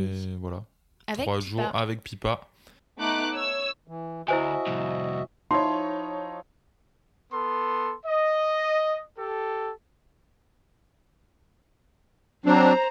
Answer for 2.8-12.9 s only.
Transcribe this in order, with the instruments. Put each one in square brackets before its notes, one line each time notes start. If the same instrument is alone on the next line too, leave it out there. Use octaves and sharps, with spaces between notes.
[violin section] A3 B3 D#4 D6 F#6
C#5 E6
[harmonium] E3
[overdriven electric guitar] D2 [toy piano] E4 C5 G#5 [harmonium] F#4 D#5 E5
[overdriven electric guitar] C2 F2
[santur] F3 E4 [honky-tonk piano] D#4 C#5 [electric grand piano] C6
[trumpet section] B3 A4 C6
D#5
G4 A4
[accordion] F#3 C4 D4 [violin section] C5 A#5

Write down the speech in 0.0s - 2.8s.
Et voilà, Avec trois Pipa. jours avec Pipa,